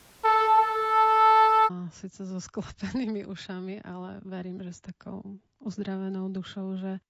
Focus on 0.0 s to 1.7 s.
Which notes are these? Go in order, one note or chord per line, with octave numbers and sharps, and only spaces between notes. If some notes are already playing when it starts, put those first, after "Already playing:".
A4
A4